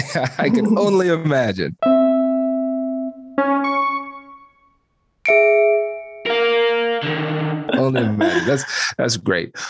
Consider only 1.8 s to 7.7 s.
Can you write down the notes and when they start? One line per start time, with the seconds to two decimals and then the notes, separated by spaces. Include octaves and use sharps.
1.83 C4 E5
3.38 C#4
3.64 C#6
5.26 G#4 E5 C#7 D7
6.27 A#4 F5
7.03 D3 D#3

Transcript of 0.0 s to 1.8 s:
I can only imagine.